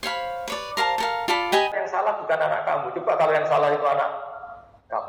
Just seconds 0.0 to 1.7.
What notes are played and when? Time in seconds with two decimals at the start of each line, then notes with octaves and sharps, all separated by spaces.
0.03 C5 C#5 F5 B5
0.48 B4 C#5 D5
0.77 A#4 C5 F5 A5
0.98 A4 A#4 F5
1.28 F4 A4 D5 B5
1.52 G4 D#5 G#5 B5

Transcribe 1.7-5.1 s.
yang salah bukan anak kamu. Coba kalau yang salah itu anak kamu,